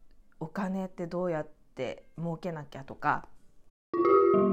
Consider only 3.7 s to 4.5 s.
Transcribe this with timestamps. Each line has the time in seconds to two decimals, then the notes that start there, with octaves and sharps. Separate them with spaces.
3.94 F4
4.05 F4 G4
4.34 G3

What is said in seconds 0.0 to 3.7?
お金ってどうやって儲けなきゃとか